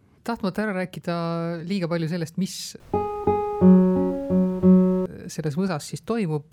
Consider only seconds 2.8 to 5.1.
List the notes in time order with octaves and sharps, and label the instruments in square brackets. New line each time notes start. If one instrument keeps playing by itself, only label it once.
[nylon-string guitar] G#4
G#4
F#3
C#4
F#3
F#3